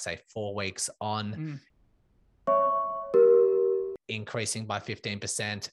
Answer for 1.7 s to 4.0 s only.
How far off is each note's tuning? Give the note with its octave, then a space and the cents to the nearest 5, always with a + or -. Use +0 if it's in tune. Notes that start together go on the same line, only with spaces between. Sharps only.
C#5 +0 E5 +0 C#6 +0
G4 -20 A#4 +20